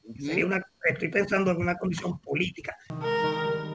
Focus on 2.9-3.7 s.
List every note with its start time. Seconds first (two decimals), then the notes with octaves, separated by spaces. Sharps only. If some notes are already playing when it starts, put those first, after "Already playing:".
Already playing: C3 D#3
3.03 G#3 A#4
3.23 D#3
3.44 G3